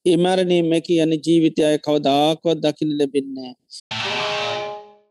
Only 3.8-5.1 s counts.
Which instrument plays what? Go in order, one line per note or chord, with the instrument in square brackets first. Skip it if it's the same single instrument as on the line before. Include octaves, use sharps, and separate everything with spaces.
[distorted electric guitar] A2
A#2
[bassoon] G3
[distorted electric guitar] B2 [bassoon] G#3
[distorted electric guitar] E3
D#3
A#2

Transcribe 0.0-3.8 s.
ඒ මරණය මැකි යන ජීවිතය අය කවදාක්වත් දකින ලැබෙන්නේ